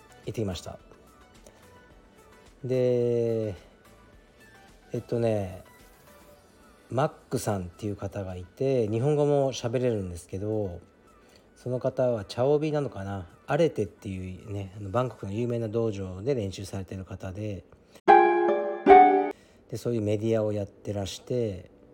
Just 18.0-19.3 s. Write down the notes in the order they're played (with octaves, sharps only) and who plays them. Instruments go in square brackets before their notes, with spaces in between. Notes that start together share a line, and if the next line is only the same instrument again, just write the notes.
[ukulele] F4 G#4 G5
D5
D4 G4 G#4 F#5